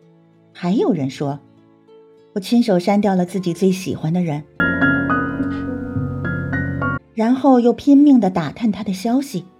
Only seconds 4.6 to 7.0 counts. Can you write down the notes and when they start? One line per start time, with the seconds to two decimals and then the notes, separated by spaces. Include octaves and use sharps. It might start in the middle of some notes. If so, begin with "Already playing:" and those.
Already playing: F#2 F3 A#3 F6 G#6 A#6
4.81 C#3 F6 G#6
5.10 A#3 D#6 F#6
5.39 F#2
5.67 B3
5.95 F#1
6.24 F3 F6 G#6
6.52 F#2 F#6 A#6
6.81 B3 C#6 F6